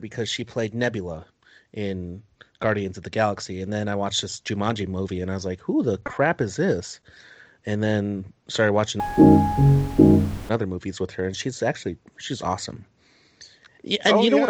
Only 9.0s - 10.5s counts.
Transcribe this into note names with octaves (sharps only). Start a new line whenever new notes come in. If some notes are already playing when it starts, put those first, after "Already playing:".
Already playing: G#5
F#2 D#3 G#3 C#4
F#1
F#2 D#3 G#3 C#4